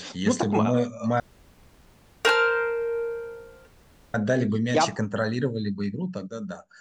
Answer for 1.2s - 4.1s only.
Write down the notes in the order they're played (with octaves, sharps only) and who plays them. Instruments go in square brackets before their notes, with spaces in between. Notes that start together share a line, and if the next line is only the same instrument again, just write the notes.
[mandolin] A#4 C5 A5 F6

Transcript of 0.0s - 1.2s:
есть, ну, если ну, бы мы, мы